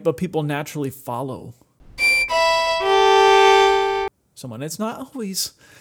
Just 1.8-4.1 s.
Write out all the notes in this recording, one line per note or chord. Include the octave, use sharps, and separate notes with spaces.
D7
E5 B5
G4 A4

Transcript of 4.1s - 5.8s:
someone. It's not always